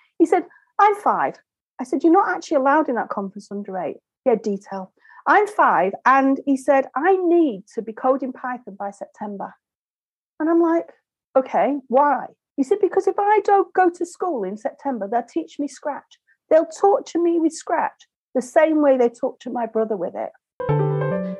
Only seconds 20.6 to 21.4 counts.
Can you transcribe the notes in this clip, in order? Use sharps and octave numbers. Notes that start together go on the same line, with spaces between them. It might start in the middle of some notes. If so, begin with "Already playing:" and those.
Already playing: B4 C5
D3 A4
G4
B4
C5
F#3 D5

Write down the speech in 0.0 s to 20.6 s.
He said, I'm five. I said, You're not actually allowed in that conference under eight. Yeah, detail. I'm five. And he said, I need to be coding Python by September. And I'm like, Okay, why? He said, Because if I don't go to school in September, they'll teach me Scratch. They'll torture me with Scratch the same way they torture my brother with it.